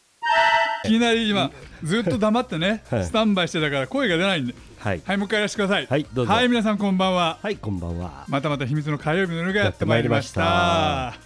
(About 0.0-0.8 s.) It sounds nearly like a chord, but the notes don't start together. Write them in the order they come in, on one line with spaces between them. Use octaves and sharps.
A#5 G6 A5 E5 F#6